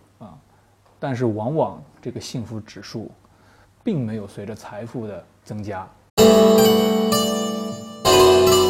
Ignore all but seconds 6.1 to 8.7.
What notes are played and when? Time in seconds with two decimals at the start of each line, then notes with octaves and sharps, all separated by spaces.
6.18 G2 E3 A3 E5
6.58 G5
6.65 F#5
7.12 D5
8.05 F#2 E3 B3 D4 C5
8.12 B4
8.19 C5
8.47 E5
8.52 D5